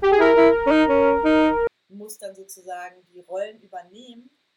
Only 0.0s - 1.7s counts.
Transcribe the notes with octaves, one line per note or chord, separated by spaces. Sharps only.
G4
G#4
E4 A#4
E4
C#4
D#4
C#4
D#4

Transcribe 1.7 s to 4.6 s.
muss dann sozusagen die Rollen übernehmen,